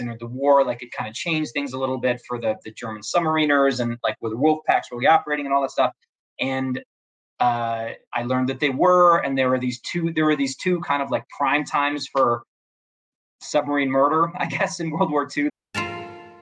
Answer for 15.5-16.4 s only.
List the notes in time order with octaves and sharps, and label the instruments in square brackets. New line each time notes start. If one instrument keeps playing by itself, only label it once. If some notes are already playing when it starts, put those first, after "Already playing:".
[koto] F4 A4 A#4 A5